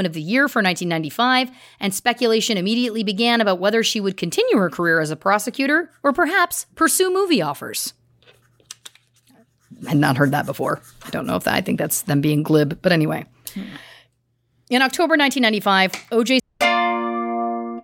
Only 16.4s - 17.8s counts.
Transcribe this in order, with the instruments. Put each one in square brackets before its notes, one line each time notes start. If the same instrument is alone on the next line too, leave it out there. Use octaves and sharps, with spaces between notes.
[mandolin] A#3 F4 D5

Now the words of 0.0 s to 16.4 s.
of the Year for 1995, and speculation immediately began about whether she would continue her career as a prosecutor or perhaps pursue movie offers. I had not heard that before. I don't know if that, I think that's them being glib, but anyway. Hmm. In October 1995, O.J.